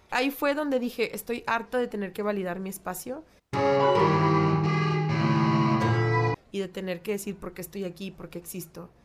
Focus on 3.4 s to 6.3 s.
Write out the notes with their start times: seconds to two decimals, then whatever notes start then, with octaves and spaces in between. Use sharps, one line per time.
3.53 C2 C#3 C#5
3.80 F#4 B4 C#5 B5
3.95 G2 D#3 E3 G3 A#4
4.64 G4 G#4
5.09 C#2 A2
5.80 E2 A#2 D3 B4